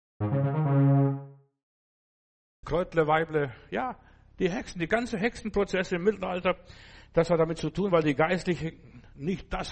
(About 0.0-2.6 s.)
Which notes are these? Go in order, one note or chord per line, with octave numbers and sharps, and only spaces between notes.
G#2
C#3
C#3
D#3
C#3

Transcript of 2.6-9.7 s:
Kräutleweible, ja, die Hexen, die ganze Hexenprozesse im Mittelalter, das hat damit zu tun, weil die Geistlichen nicht das